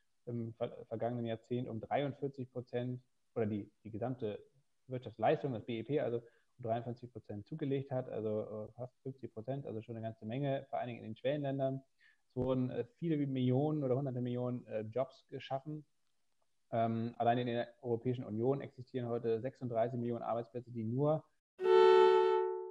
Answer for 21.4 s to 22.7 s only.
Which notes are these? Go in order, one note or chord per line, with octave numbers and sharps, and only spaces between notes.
F#4 A4